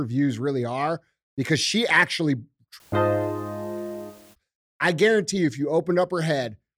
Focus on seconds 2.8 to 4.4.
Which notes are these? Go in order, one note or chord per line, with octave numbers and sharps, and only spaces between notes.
G#2 G#3 F4 C5 D#5 A5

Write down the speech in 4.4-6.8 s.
I guarantee you, if you opened up her head